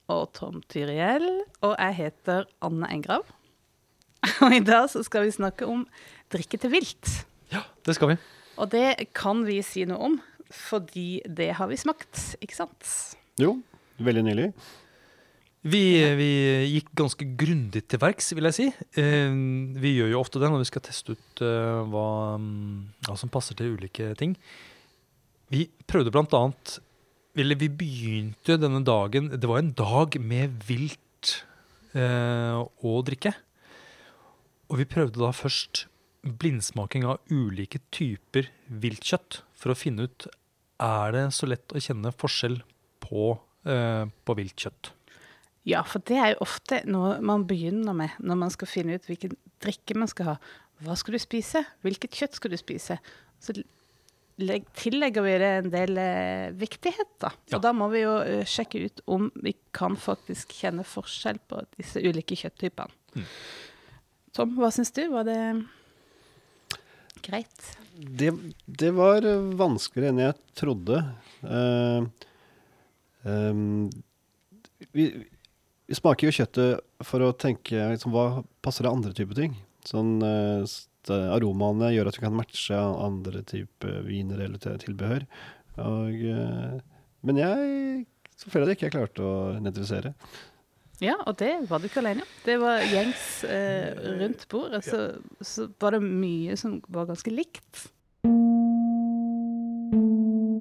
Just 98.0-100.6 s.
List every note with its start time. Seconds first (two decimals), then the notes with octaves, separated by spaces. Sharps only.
98.24 A#3
99.93 A3